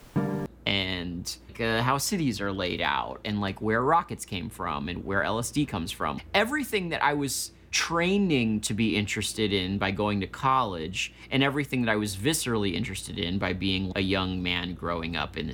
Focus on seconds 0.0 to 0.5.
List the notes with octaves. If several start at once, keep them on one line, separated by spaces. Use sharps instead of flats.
D3 G3 A#3